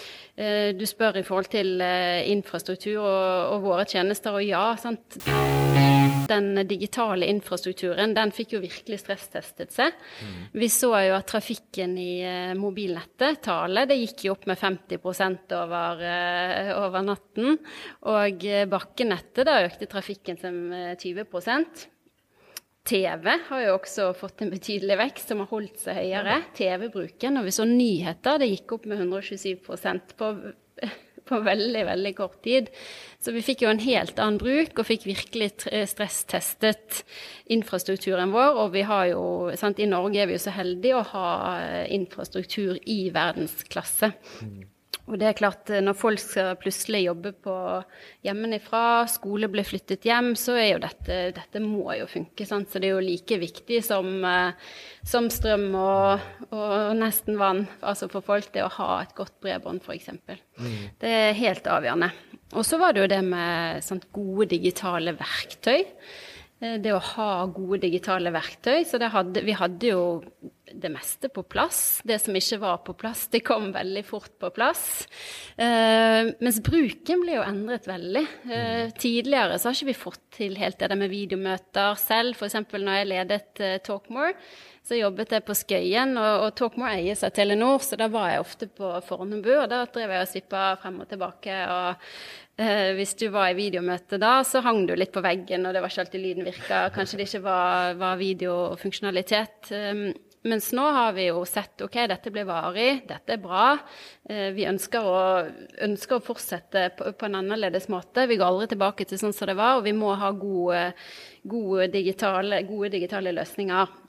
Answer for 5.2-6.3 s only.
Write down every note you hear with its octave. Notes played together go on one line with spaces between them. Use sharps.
C#2
C#3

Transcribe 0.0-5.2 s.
Eh, du spør i forhold til eh, infrastruktur og, og våre tjenester, og ja, sant?